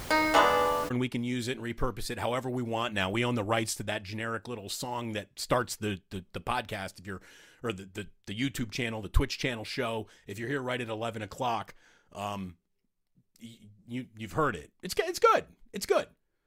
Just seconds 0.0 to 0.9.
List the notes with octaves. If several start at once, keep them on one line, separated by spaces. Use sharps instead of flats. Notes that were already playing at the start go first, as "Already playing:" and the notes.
D#4
E3 G#3 B3 D4